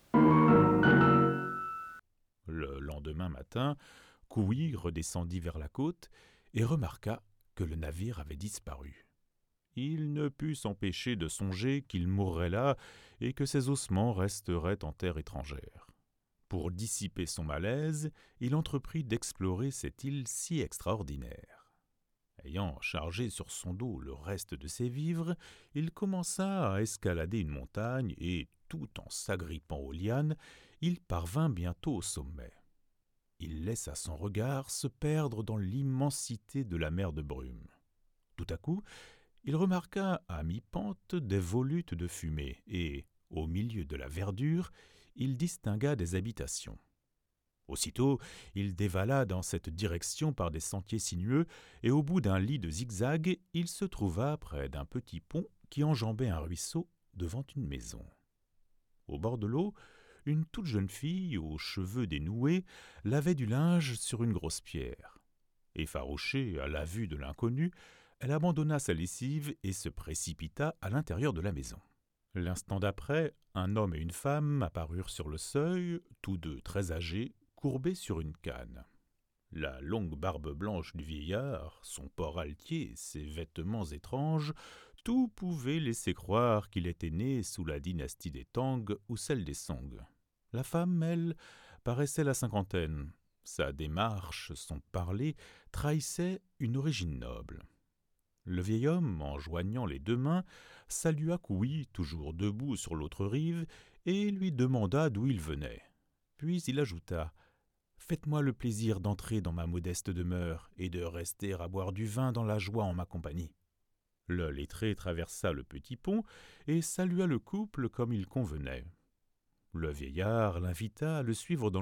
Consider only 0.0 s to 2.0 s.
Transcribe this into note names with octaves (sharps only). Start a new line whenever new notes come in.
D#2 D#3 A#3 B5
C#6
G#1 G#2 F#3 A#3 E6
E2 C#3 F#3 A#3 F#6
E6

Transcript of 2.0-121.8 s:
Le lendemain matin, Koui redescendit vers la côte et remarqua que le navire avait disparu. Il ne put s'empêcher de songer qu'il mourrait là et que ses ossements resteraient en terre étrangère. Pour dissiper son malaise, il entreprit d'explorer cette île si extraordinaire. Ayant chargé sur son dos le reste de ses vivres, il commença à escalader une montagne et, tout en s'agrippant aux lianes, il parvint bientôt au sommet. Il laissa son regard se perdre dans l'immensité de la mer de brume. Tout à coup, il remarqua à mi-pente des volutes de fumée et, au milieu de la verdure, il distingua des habitations. Aussitôt, il dévala dans cette direction par des sentiers sinueux, et au bout d'un lit de zigzag, il se trouva près d'un petit pont qui enjambait un ruisseau devant une maison. Au bord de l'eau, une toute jeune fille, aux cheveux dénoués, lavait du linge sur une grosse pierre. Effarouchée à la vue de l'inconnu, elle abandonna sa lessive et se précipita à l'intérieur de la maison. L'instant d'après, un homme et une femme apparurent sur le seuil, tous deux très âgés, courbé sur une canne. La longue barbe blanche du vieillard, son port altier, ses vêtements étranges, tout pouvait laisser croire qu'il était né sous la dynastie des Tang ou celle des Song. La femme, elle, paraissait la cinquantaine. Sa démarche, son parler, trahissait une origine noble. Le vieil homme, en joignant les deux mains, salua Koui, toujours debout sur l'autre rive, et lui demanda d'où il venait. Puis il ajouta Faites-moi le plaisir d'entrer dans ma modeste demeure et de rester à boire du vin dans la joie en ma compagnie. Le lettré traversa le petit pont et salua le couple comme il convenait. Le vieillard l'invita à le suivre dans